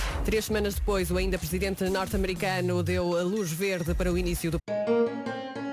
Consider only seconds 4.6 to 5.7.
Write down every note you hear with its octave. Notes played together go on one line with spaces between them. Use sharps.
G#3
A#3
C#4
C4
C#4